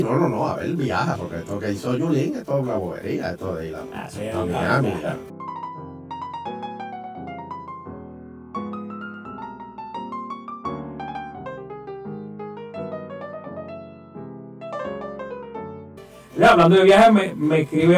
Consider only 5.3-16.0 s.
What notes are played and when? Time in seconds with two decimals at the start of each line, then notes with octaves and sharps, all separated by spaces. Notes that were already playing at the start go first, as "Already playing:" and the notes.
Already playing: G2 E3 G3 C4
5.40 C6
5.48 B5
5.56 A#5
5.63 B5
5.75 F2 C3 D#3
6.11 A#5
6.22 B5
6.34 A#5
6.45 A2 F#3 B3 G#5
6.63 G#5
6.80 G5
6.92 F#5
7.04 F#5
7.15 F2 C#3 E3 G3 F#5
7.27 F5
7.38 A#5
7.51 B5
7.68 C6
7.85 E2 B2 G#3 C#4
8.55 G#2 F3 G#3 B3 C#6
8.73 D#6
8.90 E6
9.01 F6
9.14 F6
9.25 C2 B2 G#3 E6
9.38 A5
9.42 A#5
9.60 A#5
9.78 A5
9.94 A#2 G3 C4 A#5
10.12 C6
10.30 C#6
10.48 D6
10.64 D2 D3 F#3 A#3 C#4 C#6
11.00 G5
11.08 G#5
11.15 G5
11.34 C2 C3 D#3 F#5
11.46 C5
11.57 G4
11.70 G#4
11.87 G4
12.05 G#2 D#3 G#3
12.39 G#4
12.57 A#4
12.74 G2 D#3 F#3 B3 E5
12.92 D#5
13.10 C#5
13.21 D5
13.33 D#5
13.44 F#2 C#3 E3 A3 D5
13.56 D#5
13.68 E5
14.15 C3 E3 G#3
14.61 E5
14.73 D5
14.79 C5
14.84 C#2 C#3 F#3 C#5
15.01 D5
15.19 C5
15.30 B4
15.43 A#4
15.54 F#2 D3 F#3 A3 C#4 A4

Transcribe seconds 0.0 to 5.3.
no, no, no, Abel viaja, porque esto que hizo Yulín, esto es una bobería, esto de ir a, Ah, a Miami.